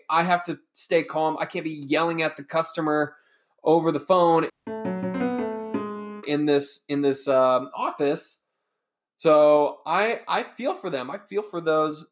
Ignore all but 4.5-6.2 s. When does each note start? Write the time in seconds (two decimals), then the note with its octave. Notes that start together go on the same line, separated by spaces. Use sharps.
4.67 A3
4.85 F#3
5.03 F#3
5.14 C4
5.20 B3
5.38 A3
5.74 G#3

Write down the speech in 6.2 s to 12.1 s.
in this in this um, office. So I I feel for them. I feel for those